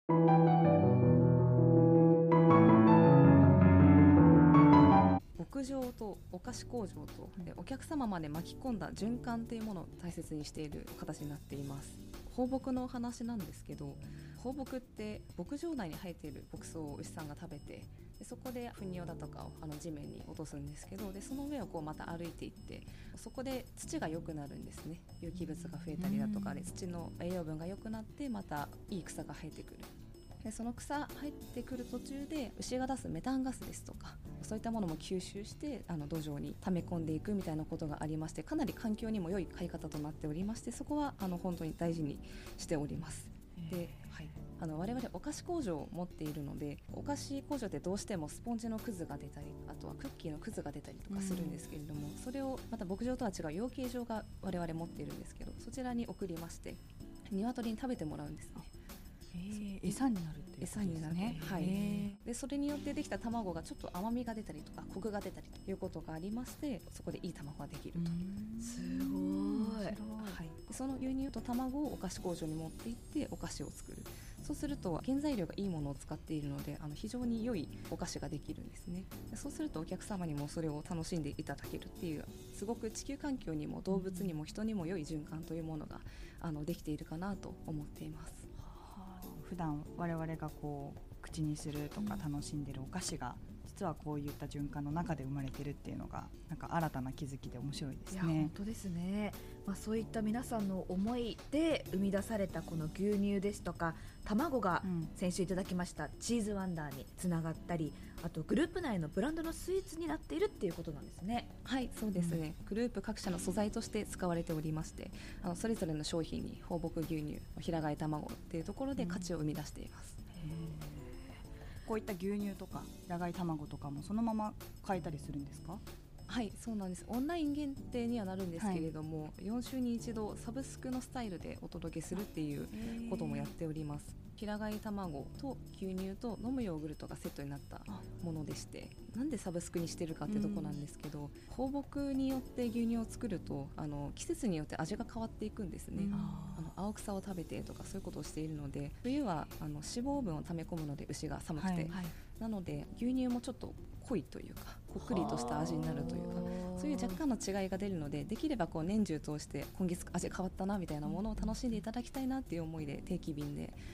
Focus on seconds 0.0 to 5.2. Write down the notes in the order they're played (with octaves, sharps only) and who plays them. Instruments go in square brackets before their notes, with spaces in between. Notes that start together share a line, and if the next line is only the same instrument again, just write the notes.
[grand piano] E3 B5
E3 G5
E3 F#5
G2 D5
B2
E2
B2
B2
E3
E3
E3
E3
E3 B5
A2 C#6
A2 B5
E3 A5
C#3
F#2
F#2
F#2
D3
D3
E2
D3
D3 C#6
F#2 B5
F#2 G5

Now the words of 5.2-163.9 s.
牧場とお菓子工場とでお客様まで巻き込んだ循環というものを大切にしている形になっています。放牧のお話なんですけど、放牧って牧場内に生えている牧草を牛さんが食べて。でそこで糞尿だとかをあの地面に落とすんですけどでその上をこうまた歩いていってそこで土が良くなるんですね。有機物が増えたりだとかで土の栄養分が良くなってまたいい草が生えてくる。でその草入ってくる途中で牛が出すメタンガスですとかそういったものも吸収してあの土壌に溜め込んでいくみたいなことがありましてかなり環境にも良い飼い方となっておりましてそこはあの本当に大事にしております。で、はい、あの我々お菓子工場を持っているのでお菓子工場ってどうしてもスポンジのくずが出たりあとはクッキーのくずが出たりとかするんですけれども、それをまた牧場とは違う養鶏場が我々持っているんですけどそちらに送りまして鶏に食べてもらうんですね。えー餌になるっていうことです餌になるね。はい。えでそれによってできた卵がちょっと甘みが出たりとかコクが出たりということがありましてそこでいい卵ができると。ーすごい。はい、でその牛乳と卵をお菓子工場に持って行ってお菓子を作る。そうすると原材料がいいものを使っているのであの非常に良いお菓子ができるんですね。でそうするとお客様にもそれを楽しんでいただけるっていうすごく地球環境にも動物にも人にも良い循環というものがあのできているかなと思っています。はあ普段我々がこう口にするとか楽しんでるお菓子が、実はこういった循環の中で生まれてるっていうのがなんか新たな気づきで面白いでいやすね本。当ですね、まあ、そういった皆さんの思いで生み出されたこの牛乳ですとか卵がうん。先週いただきましたチーズワンダーにつながったりあとグループ内のブランドのスイーツになっているっていうことなんですね。はいそうです。ね、グループ各社の素材として使われておりましてあのそれぞれの商品に放牧牛乳平飼い卵っていうところで価値を生み出しています、こういった牛乳とか野外卵とかもそのまま買えたりするんですか？はいそうなんです。オンライン限定にはなるんですけれども、4週に一度サブスクのスタイルでお届けするっていうこともやっております。平飼い卵と牛乳と飲むヨーグルトがセットになったものでしてなんでサブスクにしてるかってとこなんですけど、放牧によって牛乳を作るとあの季節によって味が変わっていくんですね、ああの青草を食べてとかそういうことをしているので冬はあの脂肪分を溜め込むので牛が寒くて、はい。なので牛乳もちょっと濃いというかこっくりとした味になるというかそういう若干の違いが出るのでできればこう年中通して今月味変わったなみたいなものを楽しんでいただきたいなっていう思いで定期便で、